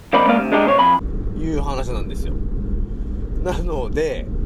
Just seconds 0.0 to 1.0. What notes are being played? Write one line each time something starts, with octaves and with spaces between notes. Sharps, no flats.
F2 A#3 C4 D#4 D5 B5
G#3 A#3 B3 D5 F5
D2 C3
G#3 D4 D#4 G4
B2 C5 C#5
F2 G#5 B5